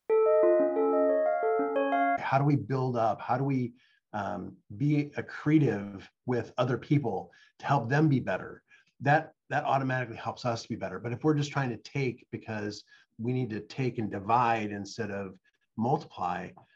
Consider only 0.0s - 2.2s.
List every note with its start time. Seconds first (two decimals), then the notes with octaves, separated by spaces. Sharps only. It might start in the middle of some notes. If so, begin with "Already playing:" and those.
0.10 A4
0.26 D#5
0.43 F4
0.60 C#4
0.76 A4
0.93 D#5
1.09 C#5
1.26 F5
1.43 A4
1.59 C#4
1.76 C#5
1.92 F5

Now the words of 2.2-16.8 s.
How do we build up? How do we um, be accretive with other people to help them be better? That that automatically helps us to be better. But if we're just trying to take because we need to take and divide instead of multiply,